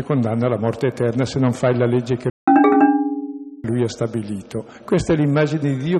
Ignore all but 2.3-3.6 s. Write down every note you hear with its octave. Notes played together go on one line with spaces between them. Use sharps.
C#4
D4
G#4
C#4
D4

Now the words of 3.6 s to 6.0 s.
lui ha stabilito. Questa è l'immagine di Dio